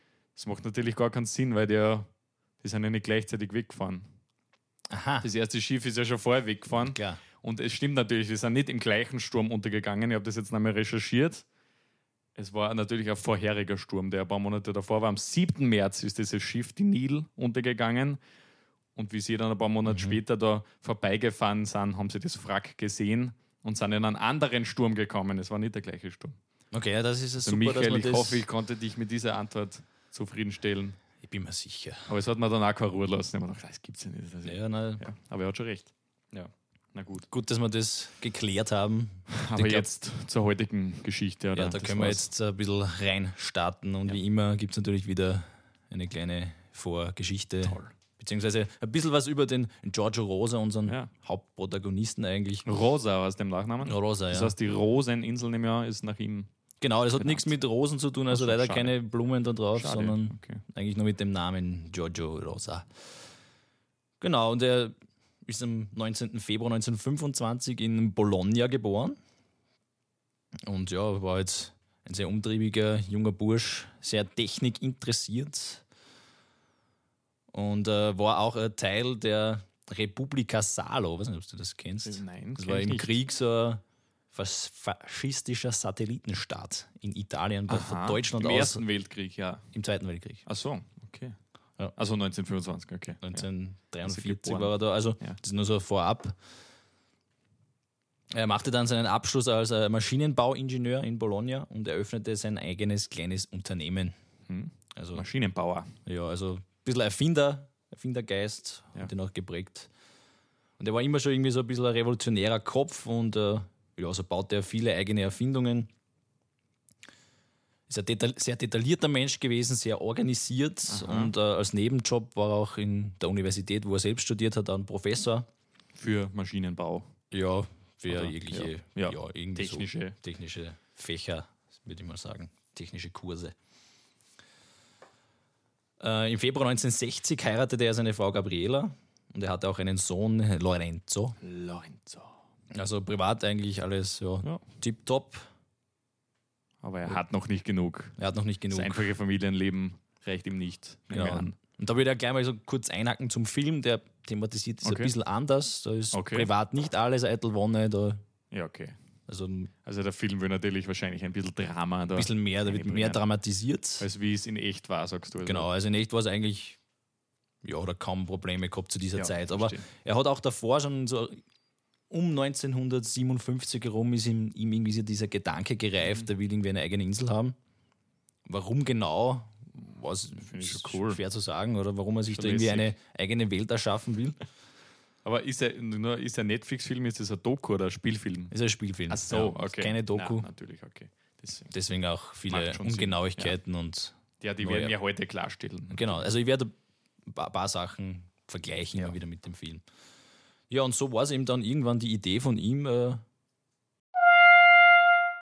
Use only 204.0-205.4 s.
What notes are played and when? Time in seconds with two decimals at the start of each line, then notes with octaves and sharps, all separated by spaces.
204.16 F5